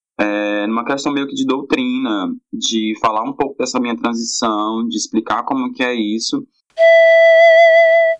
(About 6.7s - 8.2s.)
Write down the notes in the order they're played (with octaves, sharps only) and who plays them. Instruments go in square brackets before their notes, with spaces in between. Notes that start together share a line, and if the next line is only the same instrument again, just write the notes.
[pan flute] E5